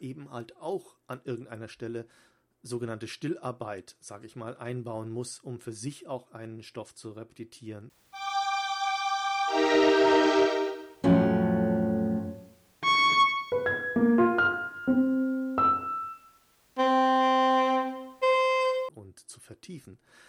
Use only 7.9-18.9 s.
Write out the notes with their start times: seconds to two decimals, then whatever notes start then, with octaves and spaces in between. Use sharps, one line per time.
8.11 G5 D6
9.46 D#4 G4 A#4 E5 G5 A#5
11.04 F2 A2 F3 F#3 C#4
12.84 C#6
13.52 B4
13.66 G#6
13.96 A#3
14.18 F4
14.38 F6
14.87 C4
15.58 E6
16.79 C4
18.23 C5